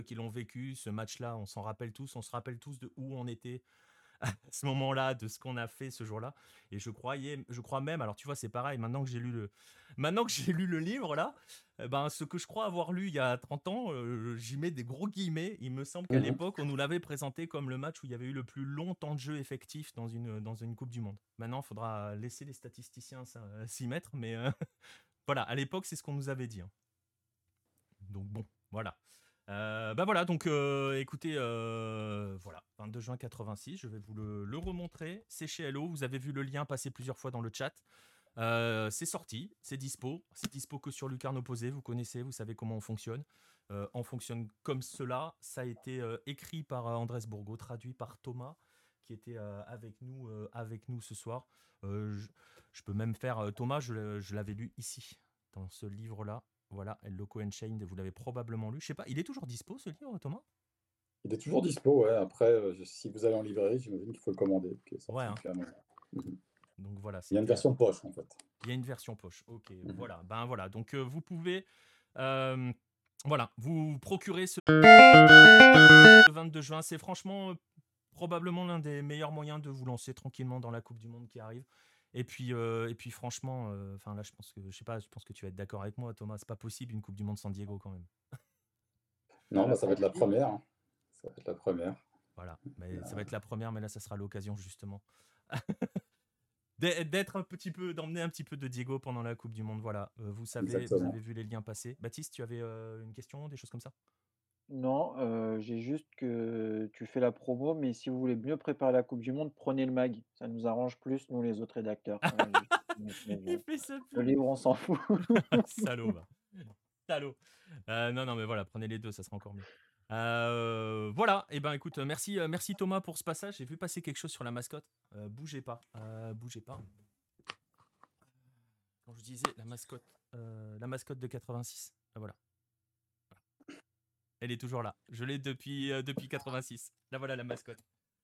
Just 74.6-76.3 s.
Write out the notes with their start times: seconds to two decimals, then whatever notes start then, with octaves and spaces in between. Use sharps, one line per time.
74.69 D#3
74.84 A3 F5
74.99 C4
75.14 D#3
75.29 D#3 F#5
75.45 A3
75.60 C4
75.74 D#3 F#5
75.90 D#3
76.05 A3